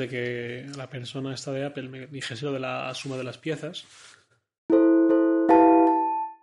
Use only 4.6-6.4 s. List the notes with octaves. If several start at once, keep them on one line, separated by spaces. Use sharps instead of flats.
E4 A4 C5
E4 A4 C5
E4 G4 B4 F5 A5
A5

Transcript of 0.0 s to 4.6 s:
de que la persona esta de Apple me dijese lo de la suma de las piezas.